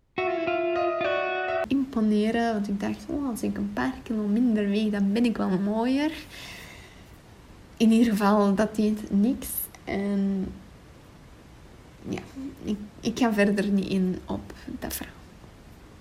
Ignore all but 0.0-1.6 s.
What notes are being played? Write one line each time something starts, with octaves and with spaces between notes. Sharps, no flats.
F#4 E5
F4
E4
F4 E5
D#5
F4
F#4 D5
E5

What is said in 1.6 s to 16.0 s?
imponeren. Want ik dacht, oh, als ik een paar kilo minder weeg, dan ben ik wel mooier. In ieder geval, dat deed niks. En ja, ik, ik ga verder niet in op dat verhaal.